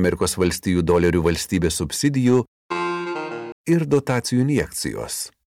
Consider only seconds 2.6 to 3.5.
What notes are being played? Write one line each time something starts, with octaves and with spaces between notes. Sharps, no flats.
F3
F3
D#3
A#2